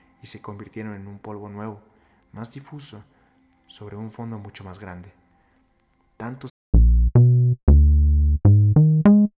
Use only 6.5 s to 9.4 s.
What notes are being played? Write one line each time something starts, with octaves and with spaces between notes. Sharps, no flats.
A#1
B2
D2
G#2
D#3
G#3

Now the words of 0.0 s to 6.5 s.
y se convirtieron en un polvo nuevo, más difuso, sobre un fondo mucho más grande. Tantos